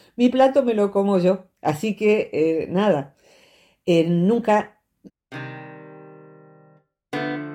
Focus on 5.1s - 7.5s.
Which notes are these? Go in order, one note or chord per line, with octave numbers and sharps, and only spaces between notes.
C3 D#3 G3
D3 F3 A3 B3